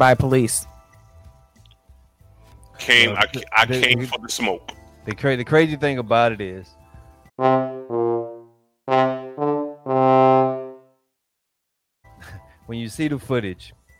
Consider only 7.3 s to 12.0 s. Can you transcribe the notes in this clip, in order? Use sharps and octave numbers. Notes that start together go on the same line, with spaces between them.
C3
A#2
C3
D3
C3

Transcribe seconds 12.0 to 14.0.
when you see the footage